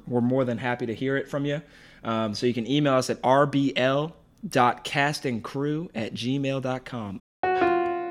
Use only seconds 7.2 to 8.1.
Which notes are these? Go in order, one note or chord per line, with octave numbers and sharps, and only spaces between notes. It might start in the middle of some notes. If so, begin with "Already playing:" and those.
F#4
F4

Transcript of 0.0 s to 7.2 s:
we're more than happy to hear it from you. Um, so you can email us at rbl rbl.castandcrew at gmail.com.